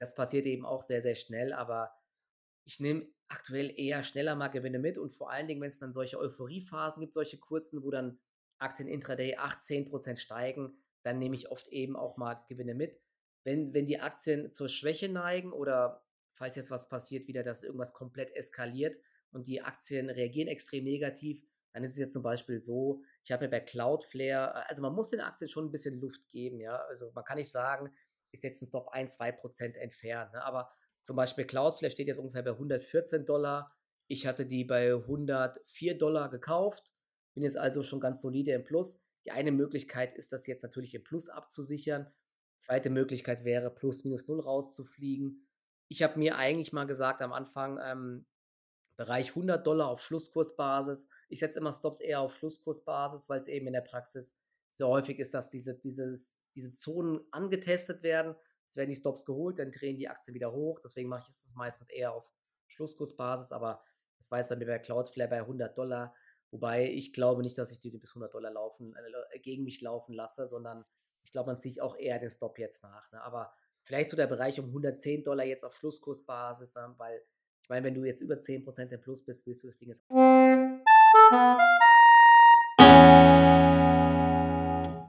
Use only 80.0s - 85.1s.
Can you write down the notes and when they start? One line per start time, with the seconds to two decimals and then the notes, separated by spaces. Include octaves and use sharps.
80.13 C4
80.87 A5
81.14 A4
81.32 B3
81.59 F5
81.81 A#5
82.79 E2 B3 C#4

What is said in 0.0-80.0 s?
Das passiert eben auch sehr, sehr schnell, aber ich nehme aktuell eher schneller mal Gewinne mit und vor allen Dingen, wenn es dann solche Euphoriephasen gibt, solche kurzen, wo dann Aktien intraday 8, 10% steigen, dann nehme ich oft eben auch mal Gewinne mit. Wenn, wenn die Aktien zur Schwäche neigen oder falls jetzt was passiert, wieder, dass irgendwas komplett eskaliert und die Aktien reagieren extrem negativ, dann ist es jetzt zum Beispiel so, ich habe ja bei Cloudflare, also man muss den Aktien schon ein bisschen Luft geben, ja. Also man kann nicht sagen, ist jetzt ein Stop 1, 2 Prozent entfernt, ne? aber zum Beispiel Cloudflare steht jetzt ungefähr bei 114 Dollar. Ich hatte die bei 104 Dollar gekauft bin jetzt also schon ganz solide im Plus. Die eine Möglichkeit ist, das jetzt natürlich im Plus abzusichern. Zweite Möglichkeit wäre, plus minus null rauszufliegen. Ich habe mir eigentlich mal gesagt am Anfang, ähm, Bereich 100 Dollar auf Schlusskursbasis. Ich setze immer Stops eher auf Schlusskursbasis, weil es eben in der Praxis sehr häufig ist, dass diese, dieses, diese Zonen angetestet werden. Es werden die Stops geholt, dann drehen die Aktien wieder hoch. Deswegen mache ich es meistens eher auf Schlusskursbasis. Aber das war jetzt bei mir bei Cloudflare bei 100 Dollar. Wobei ich glaube nicht, dass ich die bis 100 Dollar laufen, äh, gegen mich laufen lasse, sondern ich glaube, man zieht auch eher den Stop jetzt nach. Ne? Aber vielleicht so der Bereich um 110 Dollar jetzt auf Schlusskursbasis, ne? weil ich meine, wenn du jetzt über 10% im Plus bist, willst du das Ding jetzt